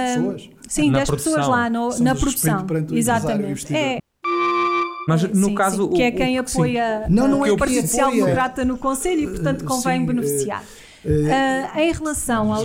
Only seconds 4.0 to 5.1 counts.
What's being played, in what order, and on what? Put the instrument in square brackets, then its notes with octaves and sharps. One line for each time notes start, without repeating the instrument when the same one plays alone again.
[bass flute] F4 [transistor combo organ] D6